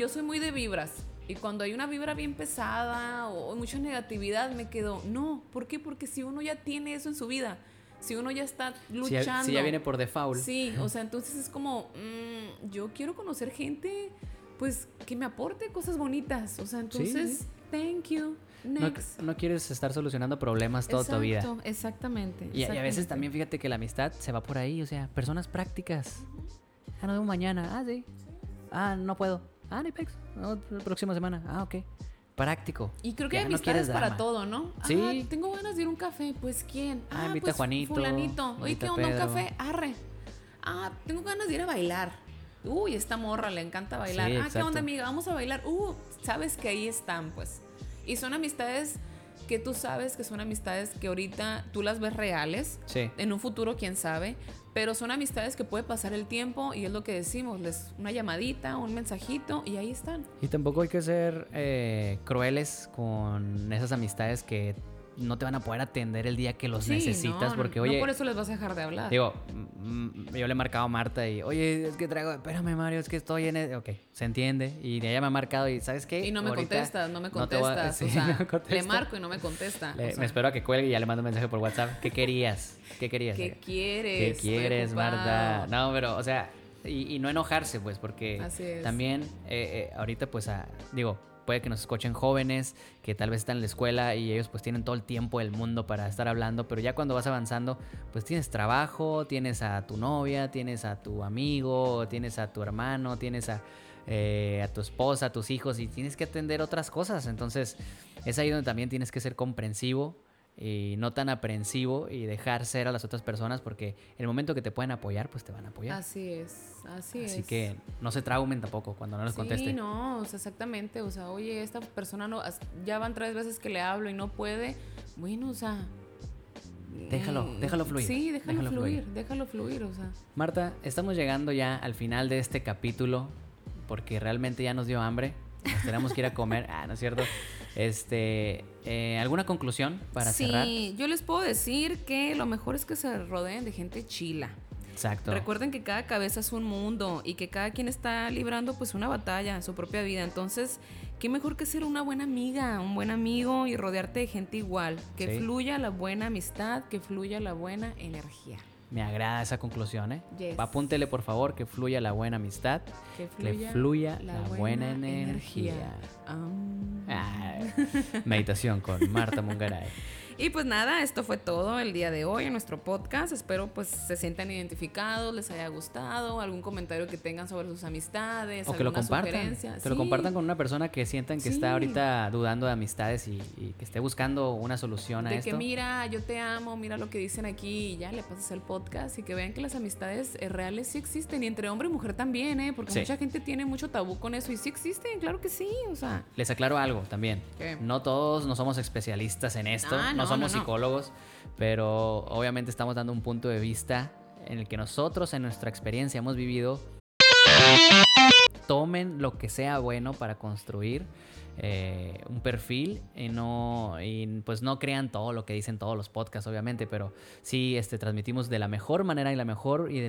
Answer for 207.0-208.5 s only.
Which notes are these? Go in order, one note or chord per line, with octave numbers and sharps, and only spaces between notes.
C5
B4
D2
C3
E4
G3
B5
C4
B4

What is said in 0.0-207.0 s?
yo soy muy de vibras. Y cuando hay una vibra bien pesada o mucha negatividad, me quedo, no. ¿Por qué? Porque si uno ya tiene eso en su vida, si uno ya está Si ya, luchando. si ya viene por default. Sí, o sea, entonces es como, mm, yo quiero conocer gente, pues, que me aporte cosas bonitas. O sea, entonces, sí. Thank you. No, Next. no quieres estar solucionando problemas toda tu vida. Exacto, Exactamente. Y, a veces exactamente. también fíjate que la amistad se va por ahí, o sea, personas prácticas. Ah, nos vemos mañana. Ah, sí. Ah, no puedo. Ah, ni pex. No, próxima semana. Ah, ok. Práctico. Y creo que Ya hay no amistades para drama. todo, ¿no? Sí. Ah, tengo ganas de ir a un café. Pues, ¿quién? Ah, invita pues, a Juanito, Fulanito. Oye, invita ¿qué onda? ¿Un café? Arre. Ah, tengo ganas de ir a bailar. Uy, esta morra le encanta bailar. Sí, ah, ¿qué onda, amiga? Vamos a bailar. Uh, sabes que ahí están, pues. Y son amistades que tú sabes que son amistades que ahorita tú las ves reales. Sí. En un futuro, quién sabe. Pero son amistades que puede pasar el tiempo y es lo que decimos. Les, una llamadita, un mensajito y ahí están. Y tampoco hay que ser eh, crueles con esas amistades que no te van a poder atender el día que los Sí, necesitas. no, porque, no oye, por eso les vas a dejar de hablar. digo, mm, yo le he marcado a Marta y, oye, es que traigo, espérame, Mario, es que estoy en. el-". Ok, se entiende. Y ella me ha marcado y, ¿sabes qué? Y no me Ahorita contestas, no me no contestas. sí, o sea, no me contesta. le marco y no me contesta. Le- o sea, me espero a que cuelgue y ya le mando un mensaje por WhatsApp. ¿Qué querías? ¿Qué querías? ¿Qué ¿Qué quieres? Estoy quieres. Marta? No, pero, o sea, y, y no enojarse, pues, porque Así es. también eh, eh, ahorita, pues, ah, digo, puede que nos escuchen jóvenes que tal vez están en la escuela y ellos pues tienen todo el tiempo del mundo para estar hablando, pero ya cuando vas avanzando, pues tienes trabajo, tienes a tu novia, tienes a tu amigo, tienes a tu hermano, tienes a, eh, a tu esposa, a tus hijos y tienes que atender otras cosas. Entonces es ahí donde también tienes que ser comprensivo y no tan aprensivo y dejar ser a las otras personas porque en el momento que te pueden apoyar, pues te van a apoyar. Así es, así, Así es. que no se traumen tampoco cuando no les Sí, conteste. no, o sea, exactamente. O sea, oye, esta persona no, ya van tres veces que le hablo y no puede. Bueno, o sea. Déjalo, mm, déjalo fluir, Sí, déjalo, déjalo fluir, fluir. déjalo fluir, o sea. Marta, estamos llegando ya al final de este capítulo porque realmente ya nos dio hambre. Nos tenemos que ir a comer. Ah, no es cierto. Este, eh, ¿alguna conclusión para sí, cerrar? yo les puedo decir que lo mejor es que se rodeen de gente chila. Exacto. Recuerden que cada cabeza es un mundo y que cada quien está librando pues una batalla en su propia vida. Entonces, qué mejor que ser una buena amiga, un buen amigo y rodearte de gente igual. Que Sí. fluya la buena amistad, que fluya la buena energía. Me agrada esa conclusión, ¿eh? Yes. Apúntele, por favor, que fluya la buena amistad, Que que fluya, la, buena, energía. Ah, meditación con Marta Mungaray. Y pues nada, esto fue todo el día de hoy en nuestro podcast. Espero pues se sientan identificados, les haya gustado, algún comentario que tengan sobre sus amistades, O que lo compartan. sugerencia. Que lo compartan con una persona que sientan que Sí. está ahorita dudando de amistades y, y que esté buscando una solución a De esto. que mira, yo te amo, mira lo que dicen aquí y ya le pasas el podcast y que vean que las amistades eh, reales sí existen y entre hombre y mujer también, ¿eh? Porque Sí. mucha gente tiene mucho tabú con eso y sí existen, claro que sí, o sea. Les aclaro algo también. ¿Qué? No todos no somos especialistas en esto, Ah, no, no, somos no, no. psicólogos, pero obviamente estamos dando un punto de vista en el que nosotros en nuestra experiencia hemos vivido,